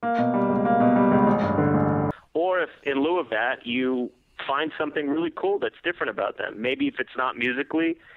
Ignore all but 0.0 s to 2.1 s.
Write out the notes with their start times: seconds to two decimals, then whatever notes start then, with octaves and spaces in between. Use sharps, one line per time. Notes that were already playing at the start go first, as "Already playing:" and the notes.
0.03 A#3
0.18 B2
0.34 G3
0.49 C#2
0.65 A#3
0.80 B2
0.96 G3
1.11 C#2
1.27 A1
1.42 G2
1.58 D3
1.74 A1